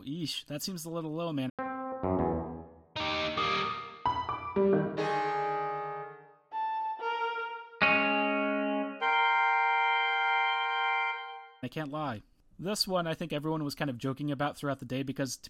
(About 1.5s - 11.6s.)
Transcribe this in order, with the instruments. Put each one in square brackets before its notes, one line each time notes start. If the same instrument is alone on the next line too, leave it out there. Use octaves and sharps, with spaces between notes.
[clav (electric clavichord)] C4
F#2
E2
[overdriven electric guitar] D#4 G4
[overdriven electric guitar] G3 A#3 [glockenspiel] D6 D#6
[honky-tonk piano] B5
D6
G3
D#3
[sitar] D3 D#3 G#4
[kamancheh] A5
A#4
[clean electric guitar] G#3 C#4
[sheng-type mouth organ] A#4 G5 C6